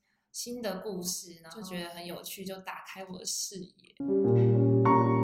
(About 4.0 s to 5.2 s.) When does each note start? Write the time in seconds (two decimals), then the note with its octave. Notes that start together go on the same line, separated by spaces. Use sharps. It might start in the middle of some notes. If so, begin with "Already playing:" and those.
Already playing: C#3 C#4
4.08 G3
4.24 A#2
4.39 G3
4.55 C#4
4.70 G3
4.85 A#2 A#5 C#6
5.02 G3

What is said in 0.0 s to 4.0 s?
新的故事，嗯、然后就觉得很有趣，就打开我的视野。